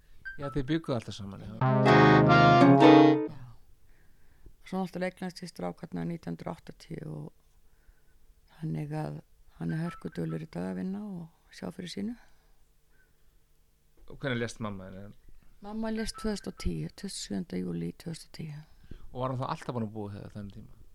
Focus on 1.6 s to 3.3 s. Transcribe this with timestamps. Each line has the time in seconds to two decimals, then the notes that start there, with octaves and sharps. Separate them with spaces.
1.61 C3 G#3
1.86 D#2 D#4 F#4 G#4 E5
2.29 F4 D6 F6
2.61 C#3 F3 C#4
2.80 D#3 D#4 A4 B4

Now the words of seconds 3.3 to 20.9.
já svo náttúrulega eignast í strákarna 1980 og þannig að hann er hörkudölur í dag að vinna og sjá fyrir sínu Og hvernig lest mamma henni? Mamma lest 2010, 27. júli 2010 Og var hann þá alltaf búin að búa þegar þennan tíma?